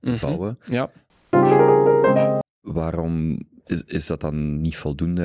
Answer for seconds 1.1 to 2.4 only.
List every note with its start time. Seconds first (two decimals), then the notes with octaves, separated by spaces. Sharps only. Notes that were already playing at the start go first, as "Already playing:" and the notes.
1.33 C#3 G3 C4 D#4 F4
1.43 G4
1.51 G#4
1.59 A#4
1.68 G#4
1.86 A#4
2.04 C#3 G#3 C4 C5
2.16 D#5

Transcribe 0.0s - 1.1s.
te Mhm. bouwen. Ja.